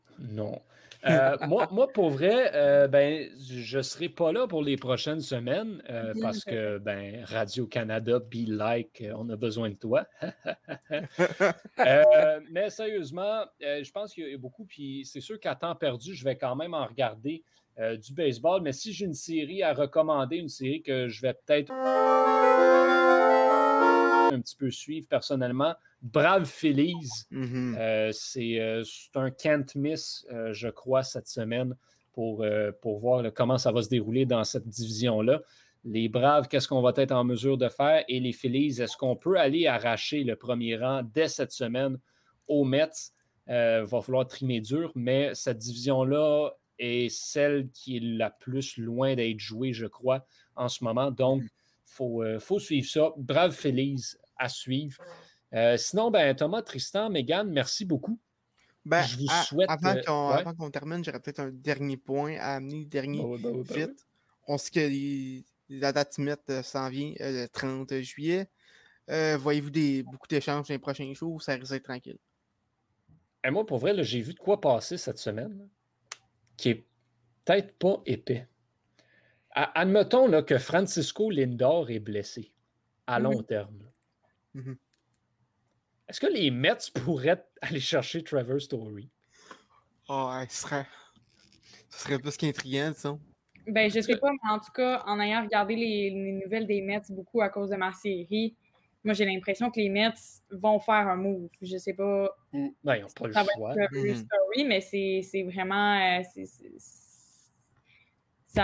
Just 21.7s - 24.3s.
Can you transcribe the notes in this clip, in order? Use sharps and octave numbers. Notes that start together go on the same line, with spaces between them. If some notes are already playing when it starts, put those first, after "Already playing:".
Already playing: C4
D#5
A4
D5
C4 C#5
B4
F4 C5
C#5
C4 F5
F#5
A4
E5
C#4 D#5
F4 A#4
C#4 A#4